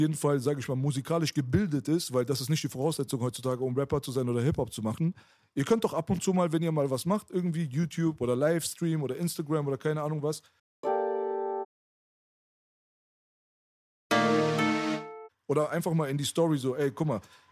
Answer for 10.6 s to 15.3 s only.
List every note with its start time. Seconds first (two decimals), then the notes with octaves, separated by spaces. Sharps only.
10.83 A#3 G4 A4 D5
14.11 A#2 D#3 A3 A#3 D#4
14.58 A4